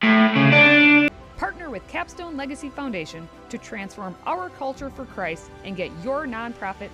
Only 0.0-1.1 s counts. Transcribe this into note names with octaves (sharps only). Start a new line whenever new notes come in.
A2
C#3
D4